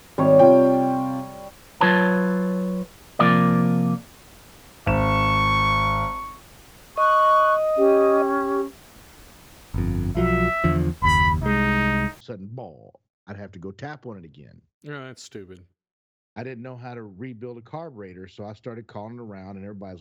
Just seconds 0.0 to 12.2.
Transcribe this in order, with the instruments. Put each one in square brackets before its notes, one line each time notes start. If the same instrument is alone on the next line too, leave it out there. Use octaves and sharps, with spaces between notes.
[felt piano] G#1 [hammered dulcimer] G3 C#5
[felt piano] C3 F4 G5
[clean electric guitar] F#3 F4 B4 C#5 A5
C3 F3 A#3 D5
[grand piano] G#1 E7 [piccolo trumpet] C#6
[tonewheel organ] D#5 [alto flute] C#6 [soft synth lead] F#6
[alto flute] C#4 [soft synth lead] G4
[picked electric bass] G1 F2
[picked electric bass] B1 F3 F#3 [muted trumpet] E5
[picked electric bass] E2 D3 F3
[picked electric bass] F#1 D#2 [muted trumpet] B5
[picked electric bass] C2 G#3 [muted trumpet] D#4